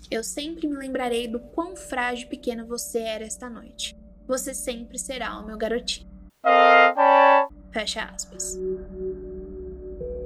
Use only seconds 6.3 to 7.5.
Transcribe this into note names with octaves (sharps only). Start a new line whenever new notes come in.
C4 A4 A#4 D#5 F5
C#4 C#5 D5 G5 A5 B5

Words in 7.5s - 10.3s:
Fecha aspas.